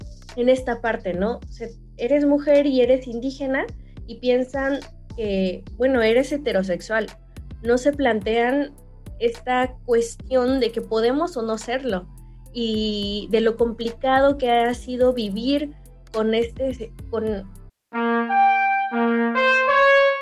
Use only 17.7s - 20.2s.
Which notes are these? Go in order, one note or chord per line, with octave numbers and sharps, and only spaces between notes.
A#3
G5
A#3
C5
C#5